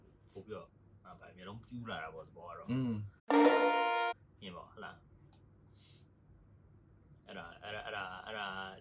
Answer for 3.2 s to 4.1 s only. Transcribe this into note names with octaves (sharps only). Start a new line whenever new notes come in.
A3 A#3 D4 A#4
F4 A#4 B4 D#5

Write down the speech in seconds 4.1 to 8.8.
မြင်ပါဟလာအဲ့ဒါအဲ့ဒါအဲ့ဒါအဲ့ဒါ